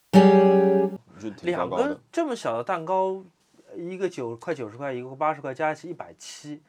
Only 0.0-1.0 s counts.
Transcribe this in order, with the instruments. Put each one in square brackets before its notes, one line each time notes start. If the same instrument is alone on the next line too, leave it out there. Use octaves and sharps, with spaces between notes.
[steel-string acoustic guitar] F#3 G3 C#4 G4 G#4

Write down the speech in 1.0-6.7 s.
就挺糟两糕的个。这么小的蛋糕，一个九块九十块，一个八十块，加起一百七。